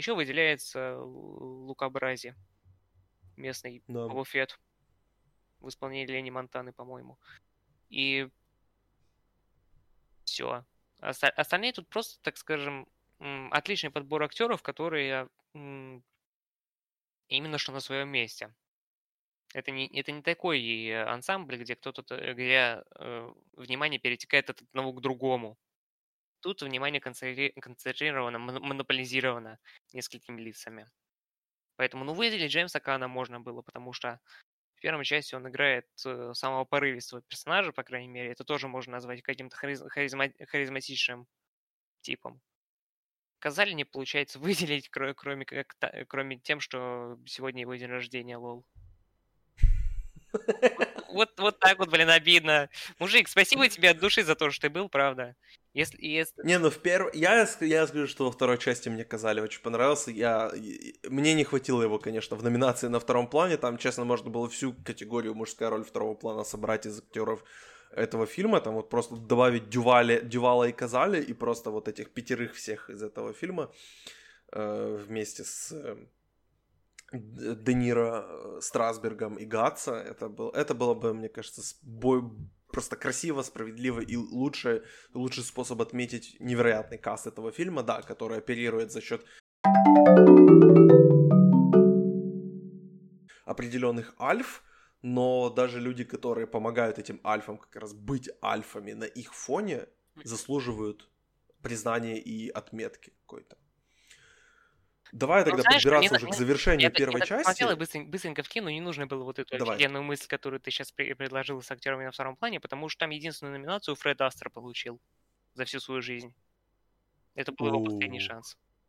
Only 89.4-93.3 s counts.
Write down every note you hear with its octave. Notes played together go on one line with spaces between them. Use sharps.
G3 G5 B5
E5 G5
D4 F#5 A5
D5 F#5
F#3 C5 E5
F#4 A4
C4 D4 F#4
D4 F#4
E3 E4 G4
F#4 A4
E3
E4 G4
D3 G4 B4
D3
F#3
C4
G3 F#4 A4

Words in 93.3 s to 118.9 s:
определенных альф, но даже люди, которые помогают этим альфам как раз быть альфами на их фоне, заслуживают признания и отметки какой-то. Давай тогда Ну, знаешь, подбираться мне уже к завершению Я, первой я части. и быстренько, быстренько вкину, не нужно было вот эту Давай. офигенную мысль, которую ты сейчас предложил с актерами на втором плане, потому что там единственную номинацию Фред Астер получил за всю свою жизнь. Это был его последний шанс.